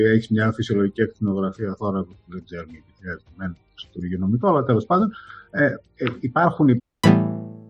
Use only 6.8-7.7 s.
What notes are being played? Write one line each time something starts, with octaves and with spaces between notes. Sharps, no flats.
A2 E3 G3 B3 B5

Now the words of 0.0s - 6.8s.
έχεις μια φυσιολογική ακτινογραφία τώρα που δεν ξέρουμε τι χρειάζεται στο υγειονομικό, αλλά τέλος πάντων ε, ε, υπάρχουν